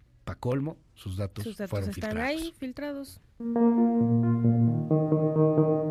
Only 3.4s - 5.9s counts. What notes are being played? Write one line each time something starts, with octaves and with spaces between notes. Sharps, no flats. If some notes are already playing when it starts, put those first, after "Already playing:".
Already playing: A#3
A#3
F4
A#2
F4
A#2
D#3
D#3
D#3
D#3
D#3